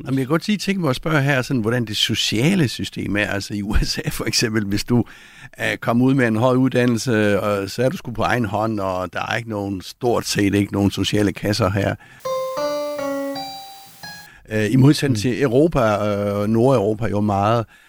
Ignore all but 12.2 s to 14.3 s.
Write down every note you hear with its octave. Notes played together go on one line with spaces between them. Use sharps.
C5
D4
C#4
G5
G#5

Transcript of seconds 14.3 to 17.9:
Uh, I modsætning mm. til Europa og uh, Nordeuropa jo meget.